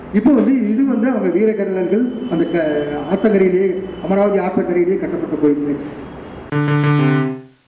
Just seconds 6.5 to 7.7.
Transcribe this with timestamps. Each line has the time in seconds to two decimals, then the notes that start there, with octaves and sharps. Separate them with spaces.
6.52 D3
6.68 D3
6.83 D3
6.99 C3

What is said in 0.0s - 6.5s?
இப்போ வந்து இது வந்து அவங்க வீரகரலர்கள் அந்த க ஆத்தங்கரையிலேயே அமராவதி ஆற்றங்கரையிலேயே கட்டப்பட்ட கோயில் இருந்துச்சு